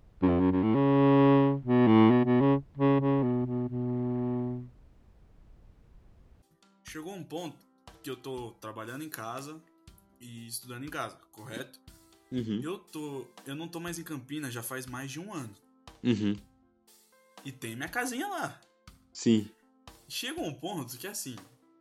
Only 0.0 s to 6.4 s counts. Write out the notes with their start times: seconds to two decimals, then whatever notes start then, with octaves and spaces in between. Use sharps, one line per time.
0.22 F#2
0.28 F2
0.40 F#2
0.52 F#2
0.62 A2
0.74 C#3
1.65 B2
1.87 A2
2.10 B2
2.24 B2
2.40 C#3
2.77 C#3
3.00 C#3
3.23 B2
3.46 B2
3.69 B2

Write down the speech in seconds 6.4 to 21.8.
Chegou um ponto que eu tô trabalhando em casa e estudando em casa, correto? Uhum, Eu tô. Eu não tô mais em Campinas já faz mais de um ano. uhum, E tem minha casinha lá. sim. Chegou um ponto que assim.